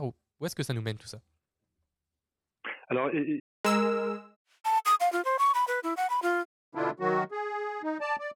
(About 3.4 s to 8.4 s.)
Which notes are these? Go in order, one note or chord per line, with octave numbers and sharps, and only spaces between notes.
G#3 A#4 E6
A5
D#6
F5
F4
C5
C#6
B5
B4
E4
F#5
B5
F4
B2 D3 D4 E4 F4
D#3 F#3 F#4
G#4
D#4
D5 A5
D5